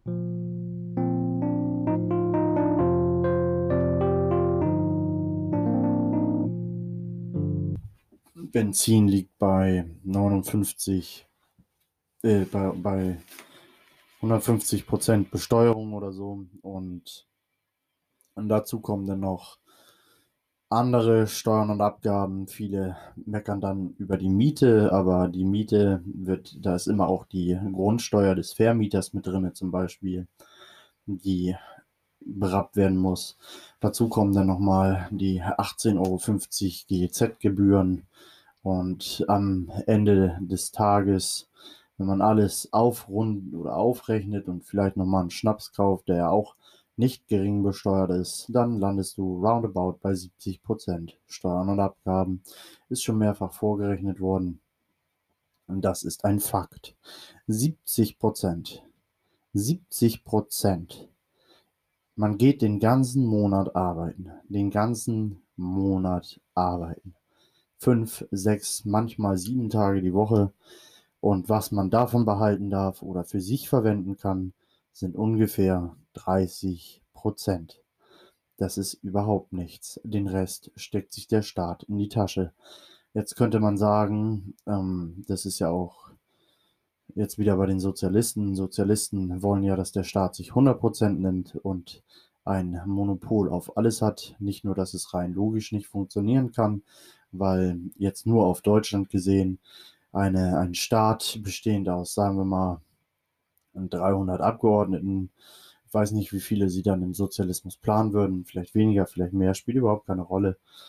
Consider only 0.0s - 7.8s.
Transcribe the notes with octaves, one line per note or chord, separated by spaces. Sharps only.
A#2 F3
A#2 F3 C4
D4
A2 F3 D#4
F4
D#4
D4
F2 C3 F3 F4
C5
F2 C3 F3 D5
G4
F4
G2 D3 F3 D#4
A2 F3 D4
A#3
C4
D4
D#4
A#2 F3
G2 D3 F3